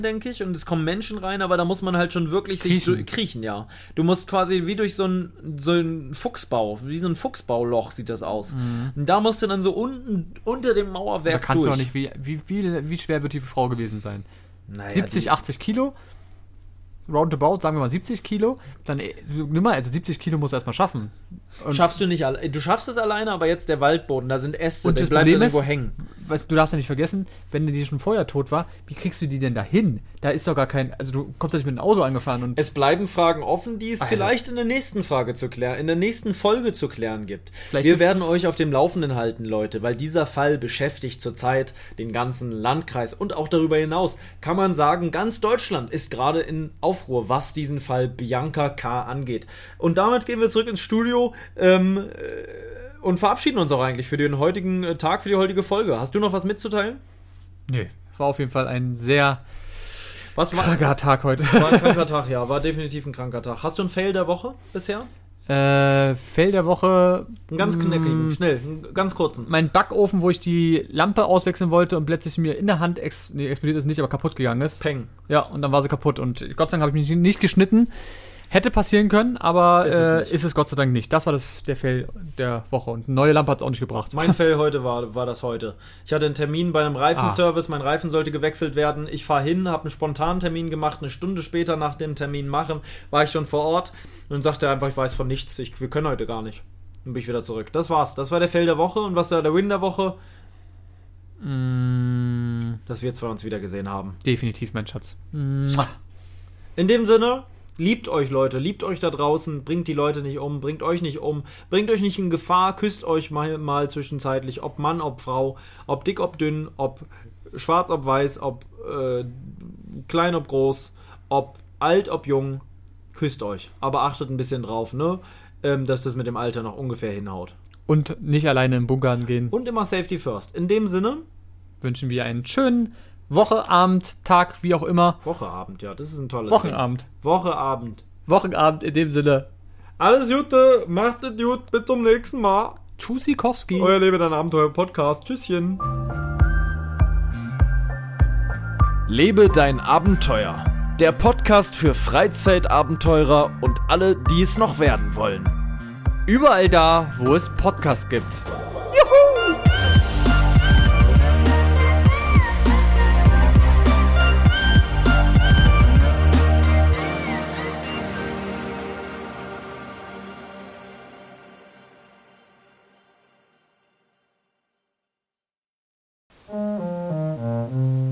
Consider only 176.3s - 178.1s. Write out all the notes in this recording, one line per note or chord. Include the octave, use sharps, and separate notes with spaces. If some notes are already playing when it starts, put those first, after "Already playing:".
G#3
F3
D#3
A#2
C3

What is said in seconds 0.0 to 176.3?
denke ich, und es kommen Menschen rein, aber da muss man halt schon wirklich sich Kriechen. durch- kriechen, ja. Du musst quasi wie durch so ein, so ein Fuchsbau, wie so ein Fuchsbauloch sieht das aus. Und da musst du dann so unten unter dem Mauerwerk Mhm. da kannst durch. du auch nicht, wie, wie, wie, wie schwer wird die Frau gewesen sein? Naja, 70, die- 80 Kilo? Roundabout, sagen wir mal 70 Kilo. Dann äh, nimm mal, also 70 Kilo musst du erstmal schaffen. Und Schaffst du nicht alle. Du schaffst es alleine, aber jetzt der Waldboden, da sind Äste, Und der bleibt Problem irgendwo ist- hängen. weißt, du darfst ja nicht vergessen, wenn die schon vorher tot war, wie kriegst du die denn dahin? Da ist doch gar kein, also du kommst ja nicht mit einem Auto angefahren und Es bleiben Fragen offen, die es Alter. vielleicht in der nächsten Frage zu klären, in der nächsten Folge zu klären gibt. Vielleicht Wir werden euch auf dem Laufenden halten, Leute, weil dieser Fall beschäftigt zurzeit den ganzen Landkreis und auch darüber hinaus kann man sagen, ganz Deutschland ist gerade in Aufruhr, was diesen Fall Bianca K. angeht. Und damit gehen wir zurück ins Studio ähm, äh, und verabschieden uns auch eigentlich für den heutigen äh, Tag, für die heutige Folge. Hast du noch was mitzuteilen? nee, war auf jeden Fall ein sehr Was war, kranker Tag heute. war ein kranker Tag, ja, war definitiv ein kranker Tag. Hast du einen Fail der Woche bisher? Äh, Fail der Woche. Einen ganz mm, knackigen, schnell, einen ganz kurzen. Mein Backofen, wo ich die Lampe auswechseln wollte und plötzlich mir in der Hand ex nee, explodiert ist nicht, aber kaputt gegangen ist. Peng. Ja, und dann war sie kaputt. Und Gott sei Dank habe ich mich nicht geschnitten. Hätte passieren können, aber Ist es äh, ist es Gott sei Dank nicht. Das war das, der Fail der Woche. Und eine neue Lampe hat es auch nicht gebracht. Mein Fail heute war, war das heute. Ich hatte einen Termin bei einem Reifenservice, mein Reifen sollte gewechselt werden. Ich fahre hin, habe einen spontanen Termin gemacht. Eine Stunde später nach dem Termin machen, war ich schon vor Ort und sagte er einfach, ich weiß von nichts, ich, wir können heute gar nicht. Dann bin ich wieder zurück. Das war's. Das war der Fail der Woche und was war der Win der Woche? Mm, Dass wir zwei uns wieder gesehen haben. definitiv, mein Schatz. In dem Sinne, liebt euch Leute, liebt euch da draußen, bringt die Leute nicht um, bringt euch nicht um, bringt euch nicht in Gefahr, küsst euch mal, mal zwischenzeitlich, ob Mann, ob Frau, ob dick, ob dünn, ob schwarz, ob weiß, ob äh, klein, ob groß, ob alt, ob jung, küsst euch. Aber achtet ein bisschen drauf, ne? Ähm, dass das mit dem Alter noch ungefähr hinhaut. Und nicht alleine im Bunker gehen. Und immer Safety first. In dem Sinne, Wünschen wir einen schönen Woche, Abend, Tag, wie auch immer. Wocheabend, ja, das ist ein tolles Wochenabend. Ding. Wocheabend. Wochenabend in dem Sinne. Alles Gute, macht es gut, bis zum nächsten Mal. Tschüssikowski. Euer Lebe dein Abenteuer Podcast. Tschüsschen. Lebe dein Abenteuer. Der Podcast für Freizeitabenteurer und alle, die es noch werden wollen. Überall da, wo es Podcasts gibt.